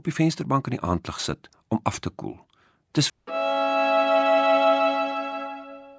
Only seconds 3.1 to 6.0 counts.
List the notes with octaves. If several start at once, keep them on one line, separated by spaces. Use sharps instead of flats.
C#4 E5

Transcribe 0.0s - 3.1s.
die vensterbank in die aandlig sit om af te koel. Dis